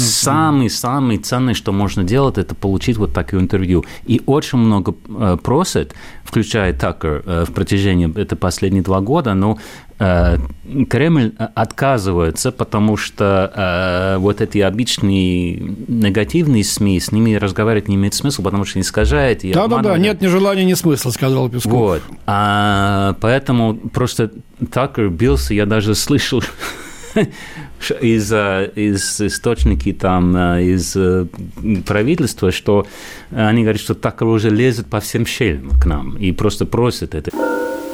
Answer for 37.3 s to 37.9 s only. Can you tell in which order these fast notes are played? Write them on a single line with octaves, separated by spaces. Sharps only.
D4 E4 C5 B4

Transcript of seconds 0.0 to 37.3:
самый-самый ценный, что можно делать, это получить вот такое интервью. И очень много просят, включая Такер, в протяжении это последние два года, но Кремль отказывается, потому что э, вот эти обычные негативные СМИ, с ними разговаривать не имеет смысла, потому что искажает и Да-да-да, нет ни желания, ни смысла, сказал Песков. Вот. А, поэтому просто Такер бился, я даже слышал из, из источники там, из правительства, что они говорят, что Такер уже лезет по всем щелям к нам и просто просит это